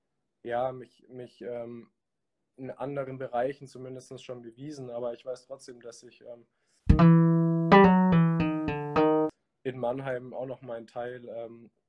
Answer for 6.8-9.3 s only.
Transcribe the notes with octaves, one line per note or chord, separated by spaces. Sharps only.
D#3
E3
G3
F#3
E3
D#3
D3
D#3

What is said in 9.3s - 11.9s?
in Mannheim auch noch meinen Teil